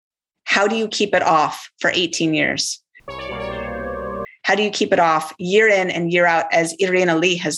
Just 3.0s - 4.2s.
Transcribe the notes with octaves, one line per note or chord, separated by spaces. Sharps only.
C2 C#5
D5
B2 G3 A#3 D5
C#5
C5